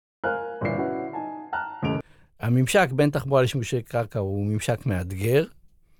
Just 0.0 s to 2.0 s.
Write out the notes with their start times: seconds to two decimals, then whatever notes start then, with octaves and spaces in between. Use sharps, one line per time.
0.24 A#4 C5 F5 G#5 F6 F#6
0.61 G1 A#2 E3 D5 E5 C7
0.78 C#4 E4 F#4 B4
1.13 D#4 G#5 A5
1.53 G5 A5 A#5 F6 F#6
1.82 F1 D#2 A2 C#3 D7 F7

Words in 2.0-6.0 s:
הממשק בין תחבורה לשימושי קרקע הוא ממשק מאתגר,